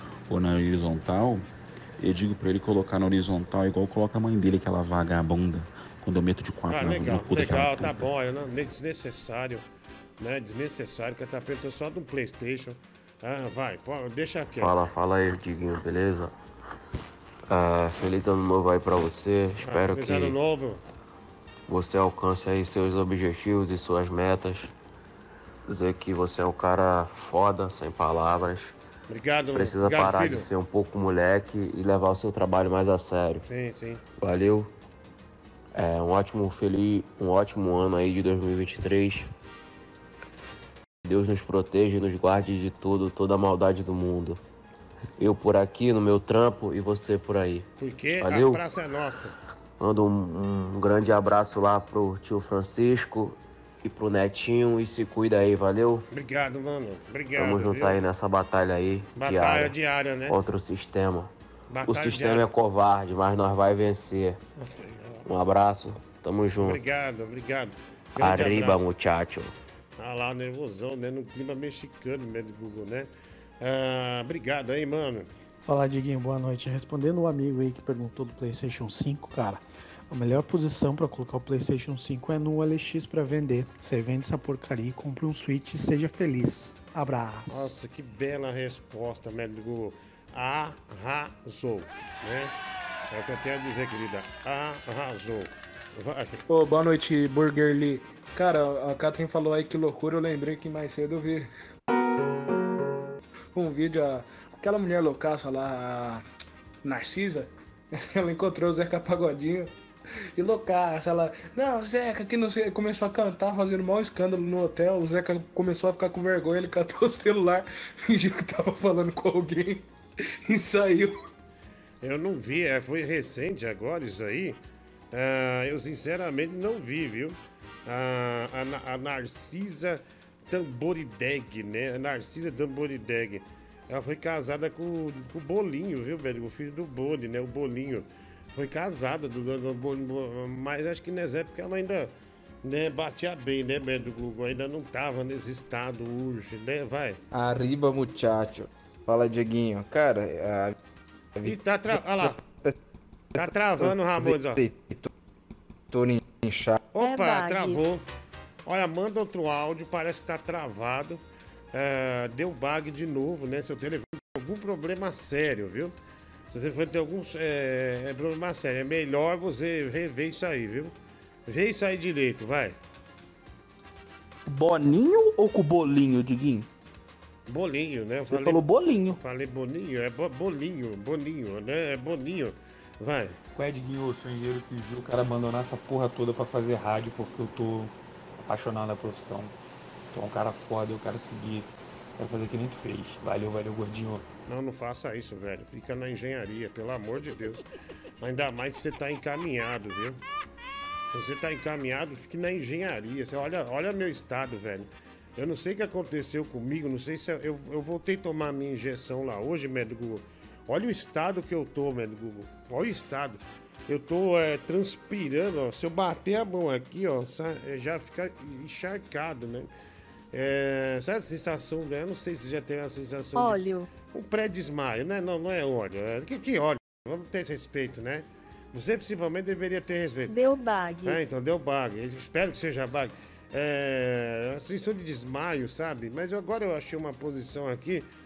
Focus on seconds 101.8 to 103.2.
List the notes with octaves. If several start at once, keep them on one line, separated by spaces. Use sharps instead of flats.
B3 F#4 A#4
C#3
F#3 A#3
C#3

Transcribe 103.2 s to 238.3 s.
um vídeo, aquela mulher loucaça lá, a Narcisa, ela encontrou o Zeca Pagodinho e loucaça, ela, não, Zeca, que não sei, começou a cantar, fazendo mau escândalo no hotel, o Zeca começou a ficar com vergonha, ele catou o celular, fingiu que tava falando com alguém e saiu. Eu não vi, é, foi recente agora isso aí. Ah, eu sinceramente não vi, viu? Ah, a, a Narcisa Tamborideg, né? A Narcisa Tamborideg. Ela foi casada com, com o Bolinho, viu, velho? O filho do Boni, né? O Bolinho. Foi casada do, do, do mas acho que nessa época ela ainda né, batia bem, né, velho? Ainda não tava nesse estado urge, né? Vai. Arriba, muchacho. Fala, Dieguinho. Cara, a... Ih, tá tra... Olha lá. Tá travando, Ramones, ó. Tô inchado. Opa, É bug. travou. Olha, manda outro áudio, parece que tá travado. É, deu bug de novo, né? Seu telefone tem algum problema sério, viu? Seu telefone tem algum é, é problema sério. É melhor você rever isso aí, viu? Vê isso aí direito, vai. Boninho ou com bolinho, Diguinho? Bolinho, né? Você falou bolinho. Falei bolinho, é bo- bolinho, bolinho, né? É bolinho. Vai. Qual é, Diguinho? Eu sou engenheiro civil, o cara abandonar essa porra toda pra fazer rádio porque eu tô apaixonado na profissão. Tô um cara foda, eu quero seguir. Quero fazer que nem tu fez. Valeu, valeu, gordinho. Não, não faça isso, velho. Fica na engenharia, pelo amor de Deus. Ainda mais se você tá encaminhado, viu? Se você tá encaminhado, fique na engenharia. Você olha, olha meu estado, velho. Eu não sei o que aconteceu comigo, não sei se eu, eu, voltei a tomar minha injeção lá hoje, médico Google. Olha o estado que eu tô, médico Google. Olha o estado. Eu tô é, transpirando, ó. Se eu bater a mão aqui, ó, é, já fica encharcado, né? É, sabe a sensação, né? Eu não sei se já tem a sensação. de- Óleo. um pré-desmaio, né? Não, não é óleo. É... Que, que óleo? Vamos ter esse respeito, né? Você principalmente deveria ter respeito. Deu bag. É, então deu bug. Eu espero que seja bug. É. Sensação de desmaio, sabe? Mas agora eu achei uma posição aqui.